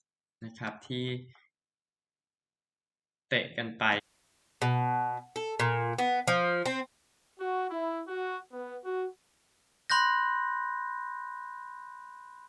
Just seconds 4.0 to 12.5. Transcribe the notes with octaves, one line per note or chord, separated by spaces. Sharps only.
B2
A4
A#2
B3
F3
C4
F#4
E4
F#4
B3
F#4
B5 C6 F#6 G6 A#6